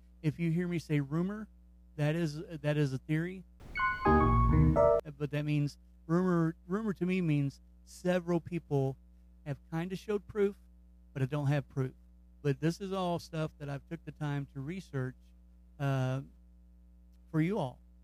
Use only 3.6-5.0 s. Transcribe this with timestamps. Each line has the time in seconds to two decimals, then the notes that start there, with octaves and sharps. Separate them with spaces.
3.75 C6 F#6 C#7
4.05 D2 A#3 D#4 G4 G#5 D#6
4.20 A1 A#2 C#6
4.49 D2 B2 D#3
4.76 A#4 D5 E5